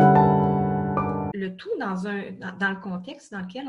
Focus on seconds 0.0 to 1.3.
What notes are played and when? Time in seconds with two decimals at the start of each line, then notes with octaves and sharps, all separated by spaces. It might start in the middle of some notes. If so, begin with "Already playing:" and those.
Already playing: D3 G3 C#4 E4 F#5
0.15 A5
0.97 D6